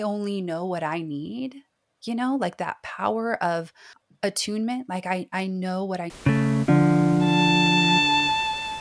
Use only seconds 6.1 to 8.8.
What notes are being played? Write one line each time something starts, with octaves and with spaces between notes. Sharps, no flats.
C#3 A3
D3 F3
A5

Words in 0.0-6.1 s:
only know what I need, you know, like that power of attunement like i i know what i